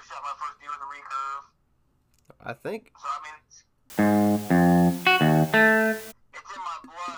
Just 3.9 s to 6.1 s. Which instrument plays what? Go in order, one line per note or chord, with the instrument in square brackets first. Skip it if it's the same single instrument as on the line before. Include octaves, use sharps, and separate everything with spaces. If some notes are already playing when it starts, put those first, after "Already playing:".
[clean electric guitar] G#2
F2
F#4
D#2
A3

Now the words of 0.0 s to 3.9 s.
Shot my first deer with a recurve. I think So I mean, it's,